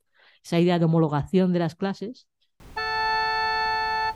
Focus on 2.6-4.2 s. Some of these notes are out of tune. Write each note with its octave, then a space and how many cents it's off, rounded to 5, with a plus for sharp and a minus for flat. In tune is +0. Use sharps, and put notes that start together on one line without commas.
A4 +0 F#5 -5 A5 +0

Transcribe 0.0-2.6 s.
Esa idea de homologación de las clases